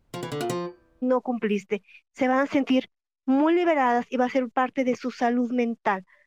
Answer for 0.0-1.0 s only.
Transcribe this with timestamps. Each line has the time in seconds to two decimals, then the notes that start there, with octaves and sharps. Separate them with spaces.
0.14 F3
0.23 E3
0.32 D3
0.41 A#2
0.50 F3